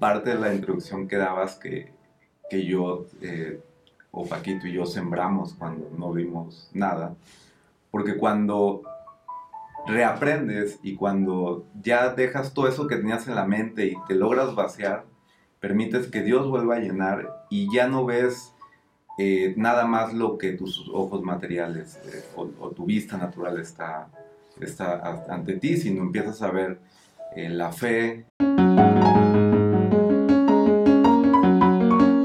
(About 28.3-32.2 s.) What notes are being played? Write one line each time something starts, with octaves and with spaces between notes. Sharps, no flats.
C#4
F#3
G#2 F#5
F#3
A#5
G#5
G#2
G#2
G#2
F#3
G#3
C#4
C#4
G#3 A#5
G#3
C#4
A#3 A#5
C#4
B5
F#3
F#3 B5
A#3
C#6
C#4